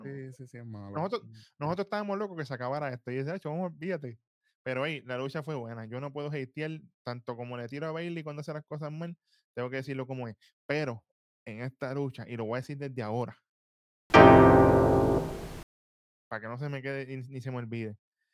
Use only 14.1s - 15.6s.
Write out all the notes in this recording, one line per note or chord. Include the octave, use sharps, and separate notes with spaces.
A1 F2 C3 D#4 G4 G5